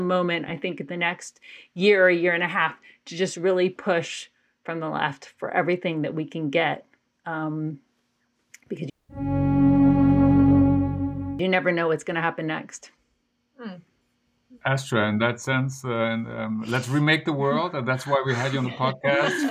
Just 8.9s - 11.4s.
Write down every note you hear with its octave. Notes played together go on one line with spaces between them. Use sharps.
F#1 C#4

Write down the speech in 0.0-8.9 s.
moment I think in the next year or year and a half to just really push from the left for everything that we can get, um, because